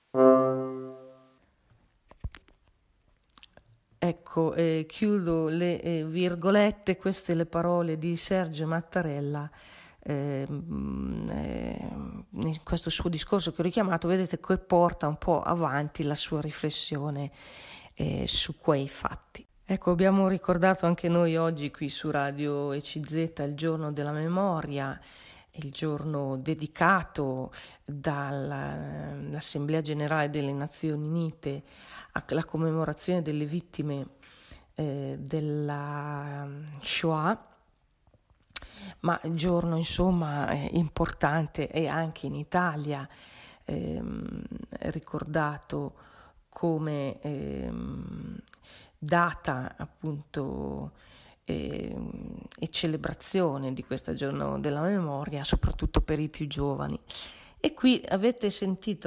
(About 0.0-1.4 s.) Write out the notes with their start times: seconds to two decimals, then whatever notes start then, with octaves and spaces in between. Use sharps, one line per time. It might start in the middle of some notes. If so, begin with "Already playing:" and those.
0.15 C3